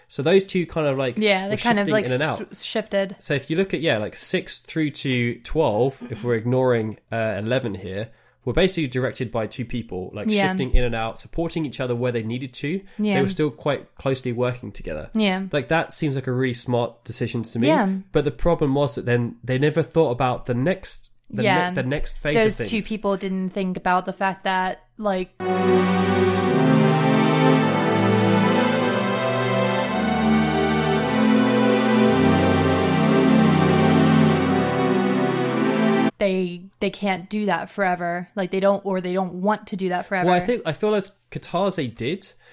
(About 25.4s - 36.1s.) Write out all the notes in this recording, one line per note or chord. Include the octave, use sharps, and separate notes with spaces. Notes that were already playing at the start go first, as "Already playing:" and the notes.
Already playing: G2 F#3 B3 F#4
G4
C3 D#3 A3 C4
A4
A2 E3 G3 B3
B4
C5
B2 G3 B3 C5
E5
C6
A5
D#2 D#3 A3 F#5
G4
G4
A4
B2 A3 C4 B4
B4
G4
F#2 D#3 A3 C4 G4
F#2 D#3 A3 C4 G4
F#4
F#4
G4
C3 E3 G3 B3 F#4
C3 E3 A3 C4 G4
G4